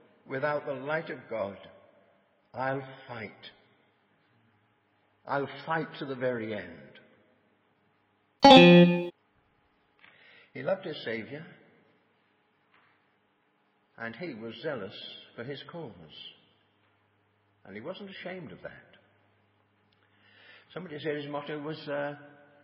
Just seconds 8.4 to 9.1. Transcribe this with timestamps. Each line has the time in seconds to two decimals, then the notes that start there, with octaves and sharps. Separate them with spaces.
8.45 C#4
8.50 C4
8.56 F3